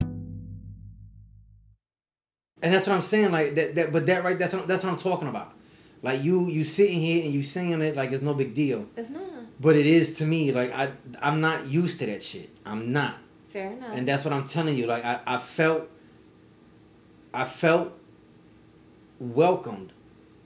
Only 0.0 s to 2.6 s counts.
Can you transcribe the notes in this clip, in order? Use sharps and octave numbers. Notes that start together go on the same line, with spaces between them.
G#1 G2 E3 B3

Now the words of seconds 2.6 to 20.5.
and that's what I'm saying. Like that, that but that right, that's what, that's what I'm talking about. Like you, you sitting here and you saying it like it's no big deal, It's not but it is to me. Like I, I'm not used to that shit. I'm not. fair enough. and that's what I'm telling you. Like I, I felt, I felt welcomed,